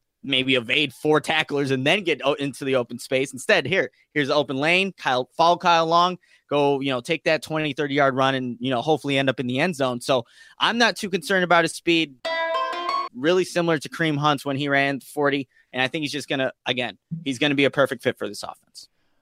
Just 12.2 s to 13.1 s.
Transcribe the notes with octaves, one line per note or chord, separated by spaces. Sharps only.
E4
C5
F4
C#6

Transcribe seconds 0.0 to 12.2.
maybe evade four tacklers and then get into the open space. Instead, here, here's open lane. Kyle, follow Kyle Long, go, you know, take that 20, 30 yard run and, you know, hopefully end up in the end zone. So I'm not too concerned about his speed.